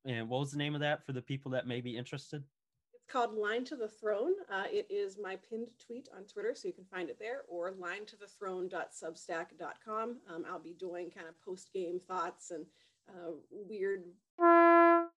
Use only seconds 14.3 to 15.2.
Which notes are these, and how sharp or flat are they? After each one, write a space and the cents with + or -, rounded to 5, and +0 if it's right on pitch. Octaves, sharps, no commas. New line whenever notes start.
E4 +45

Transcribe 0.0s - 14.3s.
and what was the name of that for the people that may be interested? It's called Line to the Throne. Uh, it is my pinned tweet on Twitter, so you can find it there, or line to the throne.substack.com. Um, I'll be doing kind of post game thoughts and uh, weird,